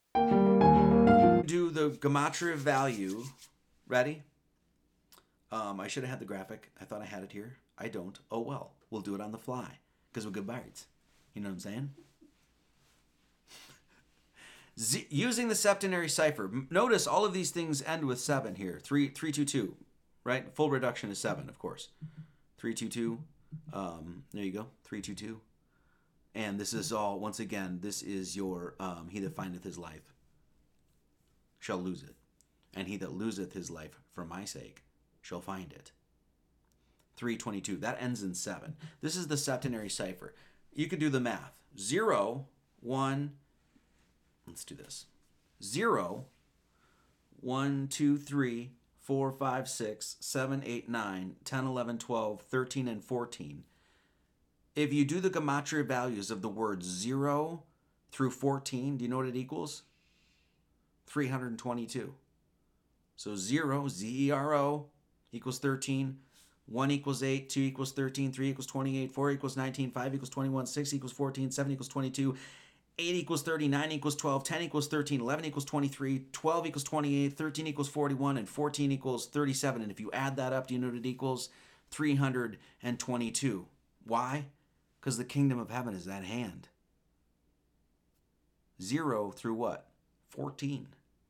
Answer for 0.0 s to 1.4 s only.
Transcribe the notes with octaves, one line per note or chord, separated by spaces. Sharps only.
A#3 G5
G3
A#3
D#2 G#5
G3
A#3
G#2 F5
F3